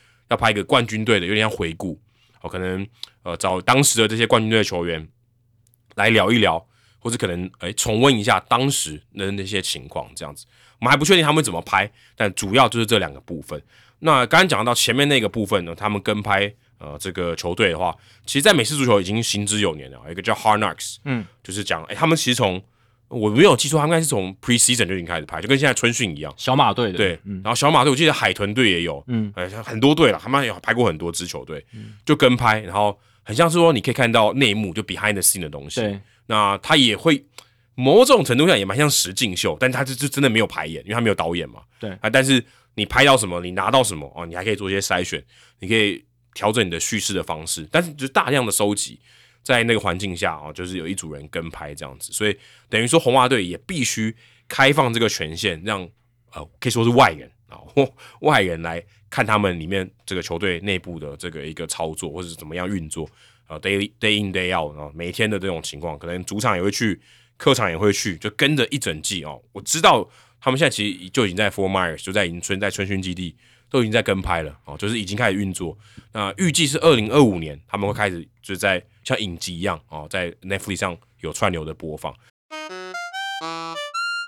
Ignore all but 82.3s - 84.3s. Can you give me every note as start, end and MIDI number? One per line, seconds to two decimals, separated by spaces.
82.52 82.69 63
82.69 82.90 54
82.94 83.07 77
83.13 83.36 79
83.41 83.70 52
83.75 83.87 74
83.94 84.22 89